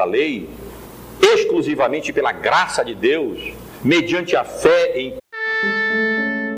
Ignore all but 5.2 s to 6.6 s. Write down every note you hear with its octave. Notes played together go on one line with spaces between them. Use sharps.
A4
G#3
A3
C#4